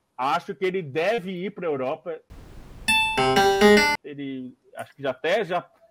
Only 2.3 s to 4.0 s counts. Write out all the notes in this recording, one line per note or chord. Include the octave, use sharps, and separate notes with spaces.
A5
C3
G3
G#3
D4